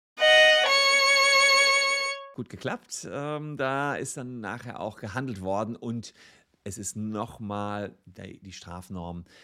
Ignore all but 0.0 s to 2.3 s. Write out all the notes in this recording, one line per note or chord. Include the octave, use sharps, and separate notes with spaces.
D#5 F#5
C#5 C#7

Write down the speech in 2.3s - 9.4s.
gut geklappt. Ähm, da ist dann nachher auch gehandelt worden und es ist nochmal die Strafnorm